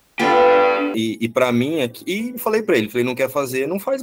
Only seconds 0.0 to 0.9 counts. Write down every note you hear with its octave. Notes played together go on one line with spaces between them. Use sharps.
B3 D4 F4 G4 A4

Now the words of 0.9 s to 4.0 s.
E, e para mim, aqui, e falei para ele, falei, não quer fazer, não faz